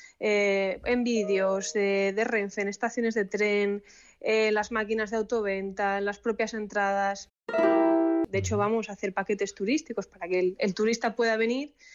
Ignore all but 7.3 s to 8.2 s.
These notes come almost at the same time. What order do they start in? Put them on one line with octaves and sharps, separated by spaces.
A#4 E5 E4 G4